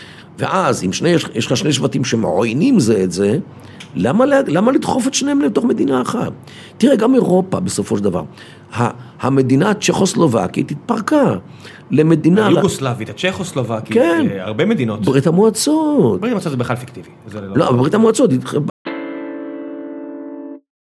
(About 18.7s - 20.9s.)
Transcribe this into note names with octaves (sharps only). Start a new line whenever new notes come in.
C#4 D4 E4 A4 C5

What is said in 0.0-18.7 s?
ואז, אם שני, יש לך שני שבטים שמעוינים זה את זה, למה, למה לדחוף את שניהם לתוך מדינה אחת? תראה, גם אירופה בסופו של דבר, המדינה הצ'כוסלובקית התפרקה למדינה, היוגוסלבית, הצ'כוסלובקית, כן. אה, הרבה מדינות. ברית המועצות. ברית המועצות זה בכלל פיקטיבי. זה לא, ברית המועצות